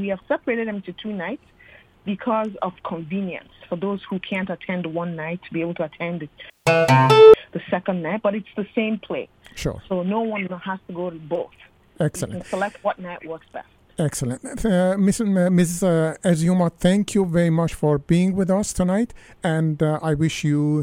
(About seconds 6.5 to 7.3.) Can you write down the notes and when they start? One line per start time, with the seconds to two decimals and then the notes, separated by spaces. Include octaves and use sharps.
6.67 E3
6.88 C3
7.10 A4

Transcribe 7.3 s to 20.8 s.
the second night. But it's the same play, Sure. so no one has to go to both. Excellent. select what night works best. Excellent. Uh, Mrs. Mrs. Uh, Azuma, thank you very much for being with us tonight. And uh, I wish you